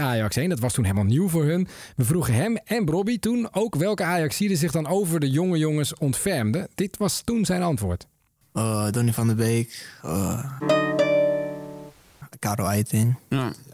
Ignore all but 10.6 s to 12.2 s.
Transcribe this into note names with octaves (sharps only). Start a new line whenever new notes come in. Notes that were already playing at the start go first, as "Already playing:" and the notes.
Already playing: D3 F#3 D#4
D#5
D5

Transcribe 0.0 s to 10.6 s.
Ajax 1. Dat was toen helemaal nieuw voor hun. We vroegen hem en Brobby toen ook welke Ajaxiden zich dan over de jonge jongens ontfermden. Dit was toen zijn antwoord. Uh, Donny van der Beek, uh,